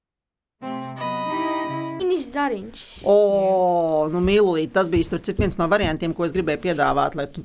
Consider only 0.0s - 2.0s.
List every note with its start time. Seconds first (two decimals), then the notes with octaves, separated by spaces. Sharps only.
0.62 C3 A3 C4
0.96 F#3 B3 D#5 B5
1.27 D#4 E4 G4
1.67 C#3 E4